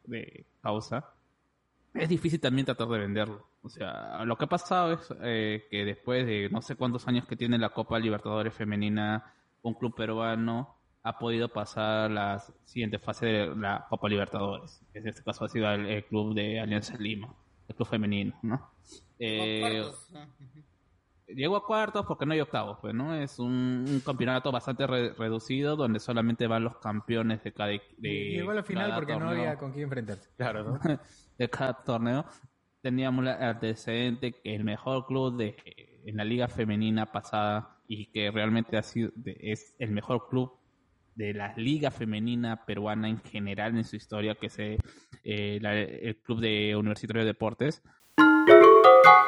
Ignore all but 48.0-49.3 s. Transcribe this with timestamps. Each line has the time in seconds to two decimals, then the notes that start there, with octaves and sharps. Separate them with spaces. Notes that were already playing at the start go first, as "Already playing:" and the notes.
48.18 D#4 C6 F6
48.47 F4 G#4 C#5 E5 E6
48.61 G4 A4 C#6
48.84 C5 F#5 D6 D#6
49.04 F#5 G#5 C#6 D#6 F#6 C7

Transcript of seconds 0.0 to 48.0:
de causa, es difícil también tratar de venderlo. O sea, lo que ha pasado es eh, que después de no sé cuántos años que tiene la Copa Libertadores Femenina, un club peruano ha podido pasar la siguiente fase de la Copa Libertadores. En este caso ha sido el, el club de Alianza Lima, el club femenino, ¿no? Eh, ah. llegó a cuartos porque no hay octavos, pues, ¿no? Es un, un campeonato bastante re- reducido donde solamente van los campeones de cada... De Llegó a la final porque no torneo había con quién enfrentarse. Claro, ¿no? de cada torneo. Teníamos el antecedente que el mejor club de en la liga femenina pasada y que realmente ha sido de- es el mejor club de la liga femenina peruana en general en su historia, que es eh, eh, la- el club de Universitario de Deportes,